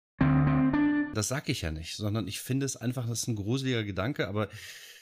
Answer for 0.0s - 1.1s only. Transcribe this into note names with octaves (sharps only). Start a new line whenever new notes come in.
D2 D3 C4
C4
D4